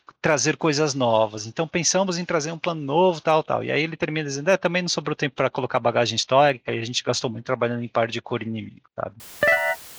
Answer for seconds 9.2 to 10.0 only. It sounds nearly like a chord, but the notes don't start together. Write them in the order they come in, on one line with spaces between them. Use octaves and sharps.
D5 E5 F#5 A#5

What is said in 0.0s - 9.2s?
trazer coisas novas. Então pensamos em trazer um plano novo, tal, tal. E aí ele termina dizendo, é, também não sobrou tempo para colocar bagagem histórica, e a gente gastou muito trabalhando em par de cor inimigo, sabe?